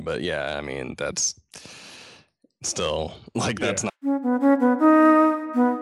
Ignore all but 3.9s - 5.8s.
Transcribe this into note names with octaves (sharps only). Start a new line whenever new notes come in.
C#4
B3
C#4
B3
D#4
B3